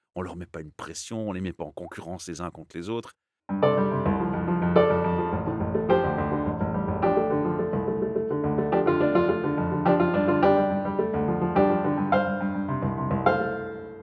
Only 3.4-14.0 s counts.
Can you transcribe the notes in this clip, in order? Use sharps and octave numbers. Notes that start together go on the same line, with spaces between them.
G2
C3 A4 D5
G3
C3
C2
F3
F2
F3
F2
F3 A4 D5
F2
F2
F3
A1
A2
A1
A3
F3 G4 C5
D2
D2
D3
A1
A1
G3
A1
F3 D4 G4
A3
D3
F3
A3
C2
A3
A3
A3
D3
D2
A3
F3 D4 G4
D3 F4
A3 D4
F3 F4
A3 F4
D3
F2
D3
F3 D4 G4
F3 F4
G2 D4
D3 F4
G3 D4 G4
G3
G2
G3
A3
D2
F3
F3
G2 D4 G4
F3
D3
G2
G2 C5 F5
G2
G2
G2
C3
C2
C3
C2
A3 C5 F5
A3